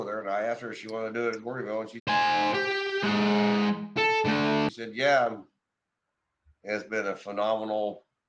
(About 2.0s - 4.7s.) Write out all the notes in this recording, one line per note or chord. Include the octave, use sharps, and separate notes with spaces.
C5 G#5
G4
G#3 F#5
A4
D3 A3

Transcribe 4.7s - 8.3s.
said yeah It's been a phenomenal